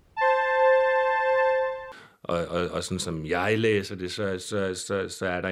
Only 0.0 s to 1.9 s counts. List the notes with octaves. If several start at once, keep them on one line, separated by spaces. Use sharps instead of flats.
C5 A5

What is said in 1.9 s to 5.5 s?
og, og, og sådan som jeg læser det, så, så, så, så er der en